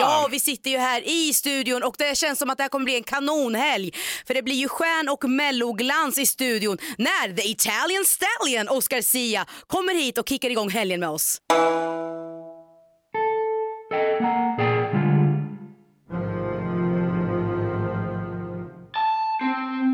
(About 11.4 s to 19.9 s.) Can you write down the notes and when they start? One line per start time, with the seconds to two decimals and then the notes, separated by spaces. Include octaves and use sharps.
11.50 E3
13.14 A4
13.91 A4 D#5 G5
14.20 A#3 F#5 A#5
14.58 A#2 G#4 D5 G5
14.93 D3 G3 G#3 F4
16.08 A1 G#2 C3 D#3 F3
18.96 A5
19.41 C4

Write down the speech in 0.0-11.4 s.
Ja, vi sitter ju här i studion och det känns som att det här kommer bli en kanonhelg. För det blir ju stjärn och melloglans i studion när the Italian Stallion Oscar Sia kommer hit och kickar igång helgen med oss.